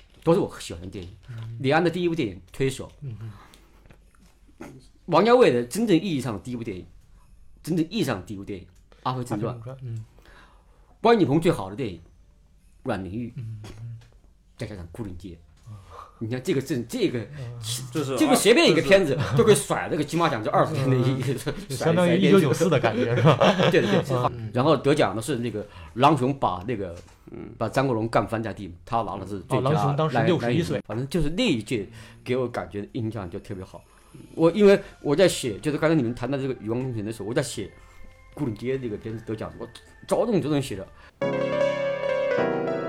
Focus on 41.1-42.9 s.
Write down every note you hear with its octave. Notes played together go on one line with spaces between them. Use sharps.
C#3 F3 G#3 B3 C#5
C5
C#5
D5
C#5
C#5
C5
B4
C3 D#3 F#3 B3 E4 A#4
E5